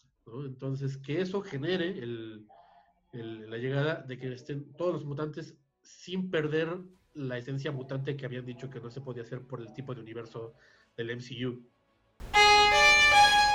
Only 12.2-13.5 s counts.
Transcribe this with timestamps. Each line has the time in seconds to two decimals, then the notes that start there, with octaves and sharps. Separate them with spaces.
12.34 G#4
12.72 D5
13.13 G#5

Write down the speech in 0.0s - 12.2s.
¿no? Entonces, que eso genere el, el, la llegada de que estén todos los mutantes sin perder la esencia mutante que habían dicho que no se podía hacer por el tipo de universo del MCU.